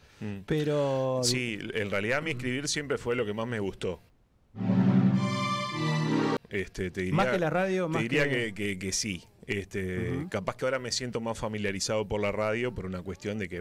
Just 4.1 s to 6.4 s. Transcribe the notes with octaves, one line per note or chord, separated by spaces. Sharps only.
A2 C3 F#3 G3
D5 C6 D6
A#2 D#3 A5 B5 B6
A3 C#4 D#4 G4 A#4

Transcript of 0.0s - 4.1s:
Mm. pero... Sí, en realidad mi escribir siempre fue lo que más me gustó.